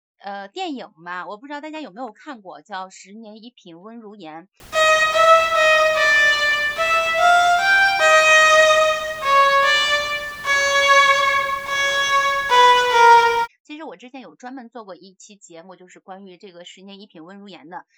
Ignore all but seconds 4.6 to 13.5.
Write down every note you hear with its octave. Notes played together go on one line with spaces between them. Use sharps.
D#5
E5
D#5
D5
E5
F5
G5
D#5
C#5
D5
C#5
C#5
B4
A#4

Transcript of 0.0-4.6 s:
呃，电影吧，我不知道大家有没有看过，叫《十年一品温如言》。